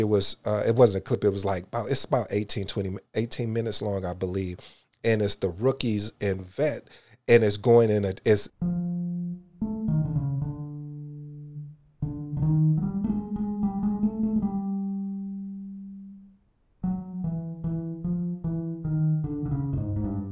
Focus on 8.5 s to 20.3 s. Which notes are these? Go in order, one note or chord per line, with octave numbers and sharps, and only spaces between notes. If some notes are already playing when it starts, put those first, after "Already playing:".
F3
A3
D#3
D3
C#3
D3
D3
D3
D#3
F#3
G3
A3
G#3
G#3
G3
G#3
A3
A3
G#3
G3
F#3
E3
E3
F3
E3
D#3
D3
D3
C#3
A2
G#2
G#2
G2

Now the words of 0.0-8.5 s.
it was uh, it wasn't a clip it was like about it's about 18 20 18 minutes long i believe. And it's the rookies and vet and it's going in a it's,